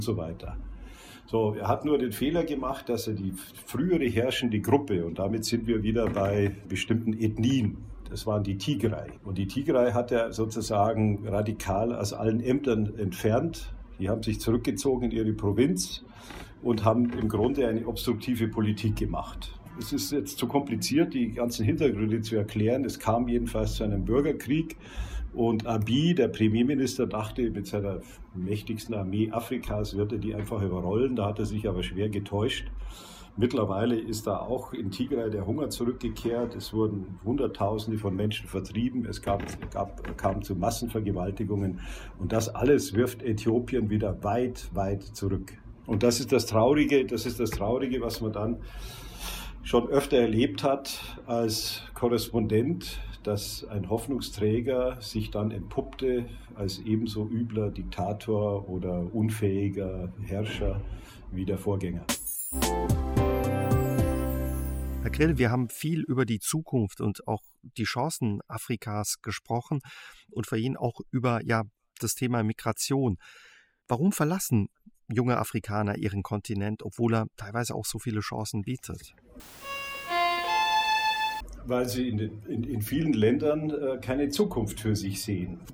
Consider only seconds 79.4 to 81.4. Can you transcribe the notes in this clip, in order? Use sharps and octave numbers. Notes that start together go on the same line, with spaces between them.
C#5
F4
A5